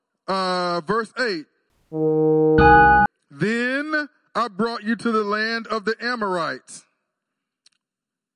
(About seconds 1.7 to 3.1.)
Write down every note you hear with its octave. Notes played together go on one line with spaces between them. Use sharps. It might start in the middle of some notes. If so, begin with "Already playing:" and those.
D#3
C2 G#5 D#6 F#6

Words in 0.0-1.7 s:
Uh, verse eight.